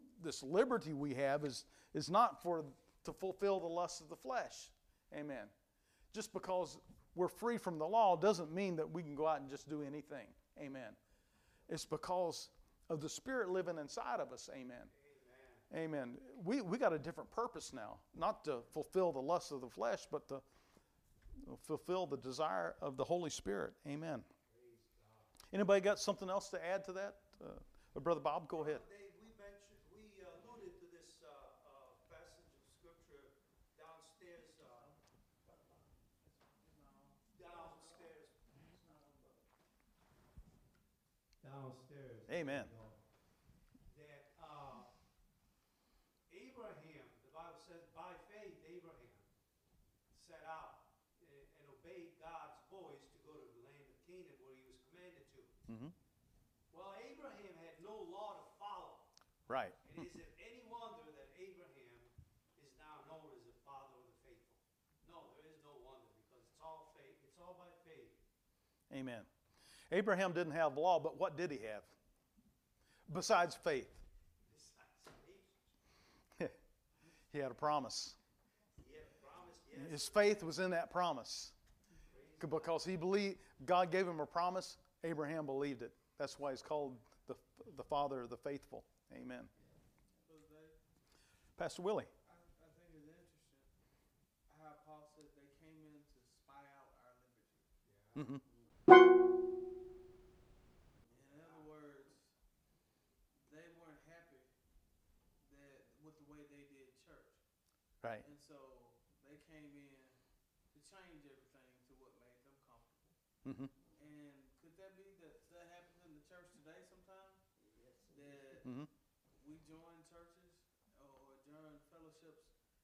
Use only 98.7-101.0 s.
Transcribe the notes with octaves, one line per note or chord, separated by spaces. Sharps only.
F4 F#4 F#5 C6